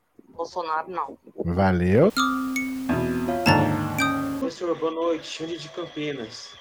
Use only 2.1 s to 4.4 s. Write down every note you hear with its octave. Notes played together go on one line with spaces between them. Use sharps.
C4 D6 D#6 F6
C#7
E2 B2
F4 C#5 F5
D#2 G#2 D3 D#4 A5 A#5 A6
C#4 D#6 G6 D7